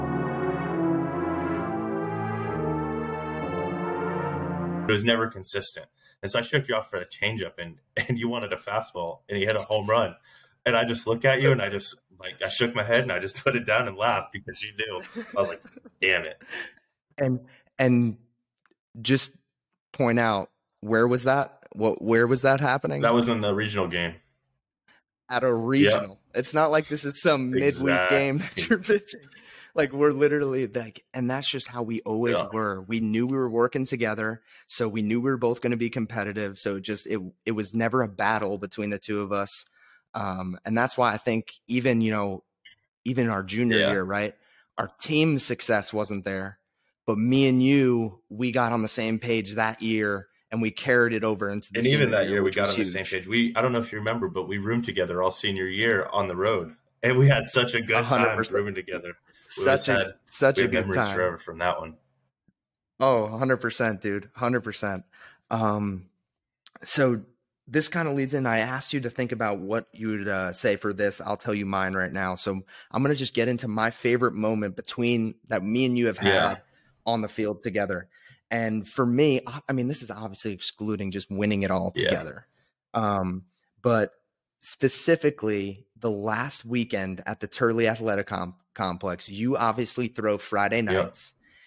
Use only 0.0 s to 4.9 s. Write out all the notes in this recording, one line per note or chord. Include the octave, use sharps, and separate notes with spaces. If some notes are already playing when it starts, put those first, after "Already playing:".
Already playing: D#2 C#3 F3 F#4
F#4
F2 C#3 E3 E4
F4
A2 E3 G4
G#4
D#2 D#3 A4
F#2 D3 F3
A#4
F2 D3 F3